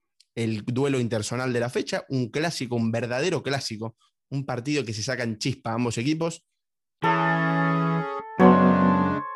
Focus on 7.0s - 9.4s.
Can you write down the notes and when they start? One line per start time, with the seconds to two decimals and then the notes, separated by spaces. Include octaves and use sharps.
7.04 E3 C#4 G#4 A4
8.40 F#2 C#3 F#3 G#3 B3 D4 C5 C#5